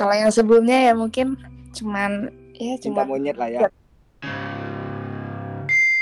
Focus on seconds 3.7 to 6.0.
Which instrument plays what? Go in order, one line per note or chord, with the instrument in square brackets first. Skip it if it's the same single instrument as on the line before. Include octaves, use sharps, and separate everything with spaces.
[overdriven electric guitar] G#2 C#3
[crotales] C7